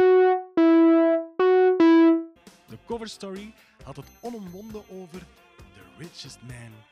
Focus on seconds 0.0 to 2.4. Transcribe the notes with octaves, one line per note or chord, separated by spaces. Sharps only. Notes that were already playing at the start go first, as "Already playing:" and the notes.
Already playing: F#4
E4
F#4
E4